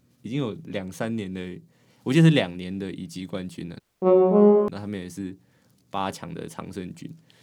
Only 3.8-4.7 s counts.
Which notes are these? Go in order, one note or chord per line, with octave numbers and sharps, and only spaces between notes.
F#3
G#3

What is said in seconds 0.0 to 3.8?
已经有两三年的，我记得是两年的乙级冠军了。